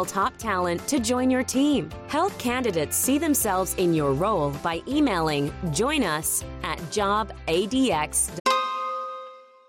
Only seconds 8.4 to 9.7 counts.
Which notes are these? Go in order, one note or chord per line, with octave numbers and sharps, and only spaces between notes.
C5 D#6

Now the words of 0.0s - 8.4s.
top talent to join your team? Help candidates see themselves in your role by emailing join us at jobadx.com.